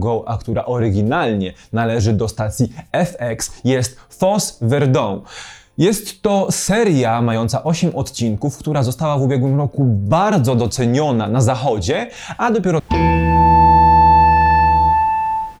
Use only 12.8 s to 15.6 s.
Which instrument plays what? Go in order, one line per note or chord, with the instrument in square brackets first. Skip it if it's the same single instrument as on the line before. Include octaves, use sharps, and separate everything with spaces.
[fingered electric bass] D#2 E3 [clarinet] A5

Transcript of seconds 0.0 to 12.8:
Go, a która oryginalnie należy do stacji FX, jest Foss Verdon. Jest to seria mająca 8 odcinków, która została w ubiegłym roku bardzo doceniona na zachodzie, a dopiero